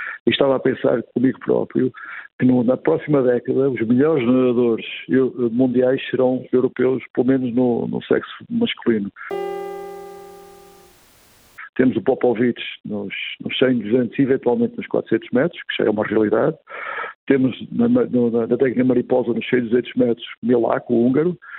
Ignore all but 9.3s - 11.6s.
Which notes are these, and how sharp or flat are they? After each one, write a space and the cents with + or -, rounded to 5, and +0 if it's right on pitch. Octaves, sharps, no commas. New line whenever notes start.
F3 +45 G4 +25 C#5 +15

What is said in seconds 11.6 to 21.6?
Temos o Popovic nos, nos 100, 200 e eventualmente nos 400 metros, que já é uma realidade. Temos na, na, na técnica mariposa nos 100 200 metros Milak, o húngaro.